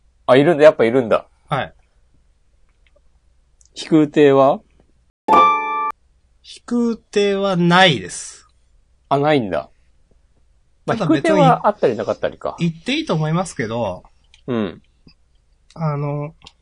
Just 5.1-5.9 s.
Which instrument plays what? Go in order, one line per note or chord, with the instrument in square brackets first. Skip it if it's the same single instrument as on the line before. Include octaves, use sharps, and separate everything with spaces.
[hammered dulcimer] A5 D6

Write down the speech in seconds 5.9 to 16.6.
飛空艇はないです。あ、ないんだ。まあ、飛空艇はあったりなかったりか。言っていいと思いますけど、うん。あの、